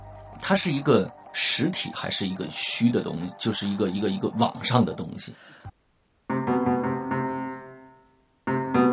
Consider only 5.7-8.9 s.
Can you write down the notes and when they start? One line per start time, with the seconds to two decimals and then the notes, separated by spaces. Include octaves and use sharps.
6.30 C3
6.47 B2
6.66 B2
6.83 C3
7.11 C3
8.47 C3
8.74 B2